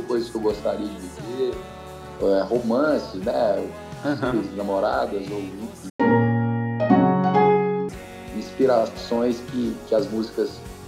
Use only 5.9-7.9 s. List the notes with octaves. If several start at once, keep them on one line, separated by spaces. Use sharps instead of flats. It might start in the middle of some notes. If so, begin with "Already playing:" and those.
A#2 A#3 C#4 A#4 A#5
D#5
C#3 F#3 C#4 F#4 F#5
F#5
G#4 G#5